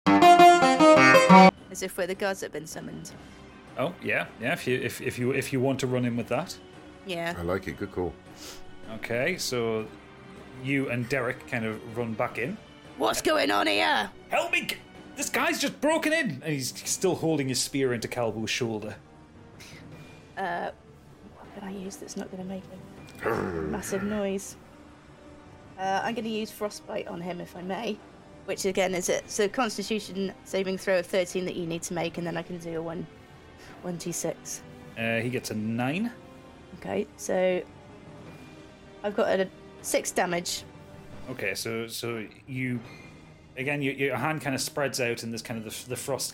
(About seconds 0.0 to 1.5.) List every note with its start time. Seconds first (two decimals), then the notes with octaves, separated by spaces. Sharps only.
0.06 G2
0.22 F4
0.39 F4
0.62 C4
0.80 D#4
0.96 C3
1.14 C5
1.29 F#3